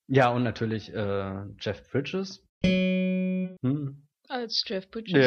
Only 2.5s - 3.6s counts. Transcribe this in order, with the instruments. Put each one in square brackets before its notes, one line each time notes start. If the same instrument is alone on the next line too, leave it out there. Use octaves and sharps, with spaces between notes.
[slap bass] F#3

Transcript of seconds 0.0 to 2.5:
Ja, und natürlich äh, Jeff Bridges.